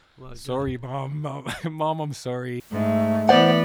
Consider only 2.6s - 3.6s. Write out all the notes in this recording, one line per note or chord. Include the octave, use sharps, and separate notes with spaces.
G#2 A3
E3 B3 C5 D5 F#5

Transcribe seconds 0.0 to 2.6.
Well, sorry, mom. Mom, mom, I'm sorry.